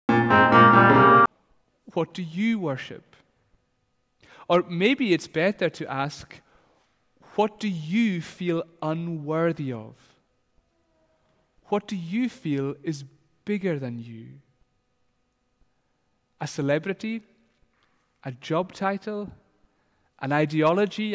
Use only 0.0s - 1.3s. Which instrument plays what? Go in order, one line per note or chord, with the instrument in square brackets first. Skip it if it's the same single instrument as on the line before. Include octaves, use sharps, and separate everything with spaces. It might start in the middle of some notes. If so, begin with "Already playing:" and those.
[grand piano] A#2
[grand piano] G#2 [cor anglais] C4
[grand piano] A#2 [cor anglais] A#3
[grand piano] A#2 [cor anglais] G3
[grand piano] C#3
[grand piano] C3 [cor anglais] A#3